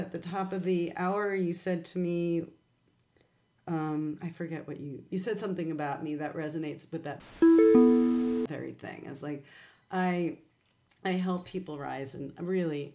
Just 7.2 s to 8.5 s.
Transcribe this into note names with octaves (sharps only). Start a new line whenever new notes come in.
E4
A4
B3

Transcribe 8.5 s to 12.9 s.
very thing. It's like I I help people rise, and really,